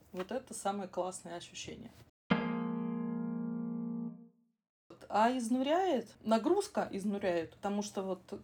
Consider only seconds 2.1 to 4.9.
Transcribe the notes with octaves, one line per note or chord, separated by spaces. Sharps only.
F3 G#3 A#3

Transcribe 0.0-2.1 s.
Вот это самое классное ощущение.